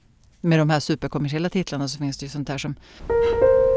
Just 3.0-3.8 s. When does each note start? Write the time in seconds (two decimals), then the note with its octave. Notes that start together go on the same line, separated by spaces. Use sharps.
3.10 A#4
3.33 A#4
3.42 C5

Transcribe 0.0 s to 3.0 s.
Med de här superkommersiella titlarna så finns det ju sånt här som